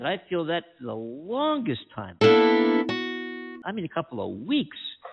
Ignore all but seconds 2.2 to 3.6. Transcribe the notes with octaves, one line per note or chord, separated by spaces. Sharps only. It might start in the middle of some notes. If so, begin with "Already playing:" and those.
A#3 B3 D4 E4 A4
F#4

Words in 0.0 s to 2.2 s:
did I feel that for the longest time?